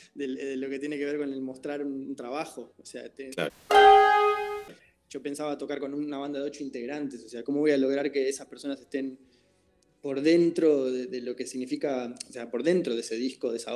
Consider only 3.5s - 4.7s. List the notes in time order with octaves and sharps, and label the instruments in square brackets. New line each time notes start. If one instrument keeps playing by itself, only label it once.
[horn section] G#4 [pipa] F5 G5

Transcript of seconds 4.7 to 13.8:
yo pensaba tocar con una banda de ocho integrantes, o sea, ¿cómo voy a lograr que esas personas estén por dentro de, lo que significa, o sea, por dentro de ese disco, de esa